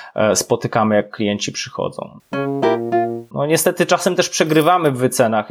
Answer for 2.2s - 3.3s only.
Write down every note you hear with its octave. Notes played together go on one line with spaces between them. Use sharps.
C#3 C#4
A#2 E4 G4 A#4
A#2 F4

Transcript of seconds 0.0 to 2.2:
e, spotykamy, jak klienci przychodzą.